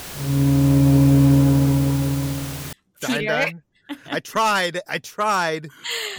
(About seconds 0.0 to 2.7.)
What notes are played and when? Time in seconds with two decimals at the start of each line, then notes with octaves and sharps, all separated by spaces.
0.13 D#2 C#3